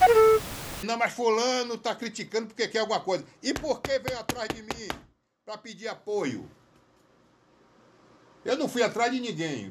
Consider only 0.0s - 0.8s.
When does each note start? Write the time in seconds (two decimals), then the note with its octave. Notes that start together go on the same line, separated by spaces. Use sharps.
0.01 F#5
0.08 A#4
0.15 A4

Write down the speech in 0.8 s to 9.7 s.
não, mas fulano está criticando porque quer alguma coisa. E por que veio atrás de mim? Para pedir apoio. Eu não fui atrás de ninguém,